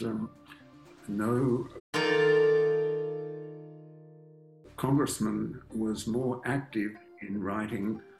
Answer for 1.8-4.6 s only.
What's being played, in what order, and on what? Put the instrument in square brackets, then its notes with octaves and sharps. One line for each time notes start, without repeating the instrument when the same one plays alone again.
[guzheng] D#3 F4 A4 D5 A#5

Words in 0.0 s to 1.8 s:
um, no